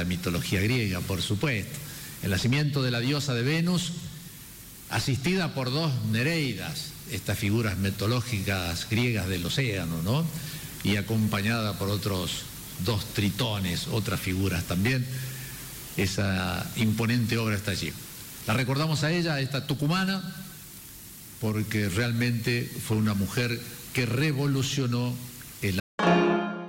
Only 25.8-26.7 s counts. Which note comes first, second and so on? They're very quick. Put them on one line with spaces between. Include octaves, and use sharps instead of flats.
G#3 F3 F4